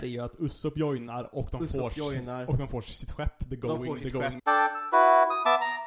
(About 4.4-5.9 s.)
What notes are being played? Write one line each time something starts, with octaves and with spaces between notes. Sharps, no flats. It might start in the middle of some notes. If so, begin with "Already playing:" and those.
D4 A4 D5 G5
E6
E4 F#4 B4
D#6
B3 E5 A5 D6
A#5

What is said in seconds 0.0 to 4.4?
är ju att Usopp joinar och de Usopp får, joinar. och de får sitt skepp, The Going, sitt the going skepp.